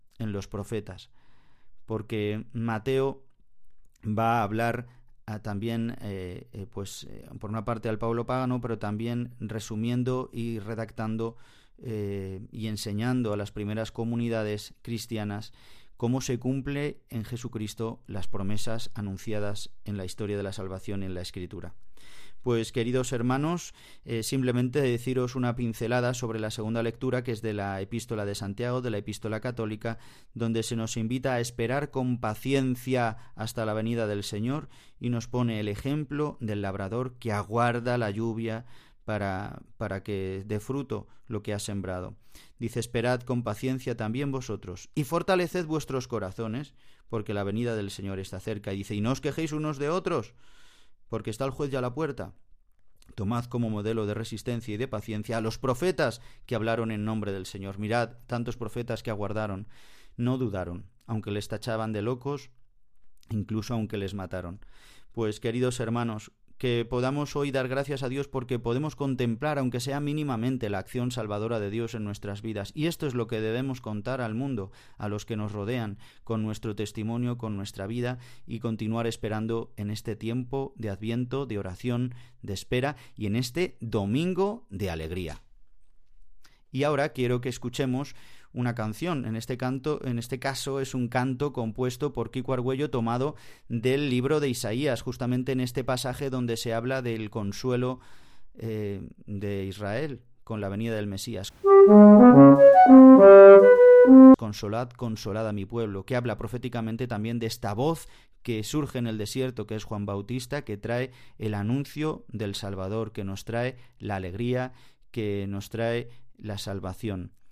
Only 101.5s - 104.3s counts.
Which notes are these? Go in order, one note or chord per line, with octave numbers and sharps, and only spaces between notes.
G4
G#3
B3
C#3
C#5
F#5
C4
G3
B4
B4
C4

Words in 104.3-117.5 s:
Consolad, consolad a mi pueblo, que habla proféticamente también de esta voz que surge en el desierto, que es Juan Bautista, que trae el anuncio del Salvador, que nos trae la alegría, que nos trae la salvación.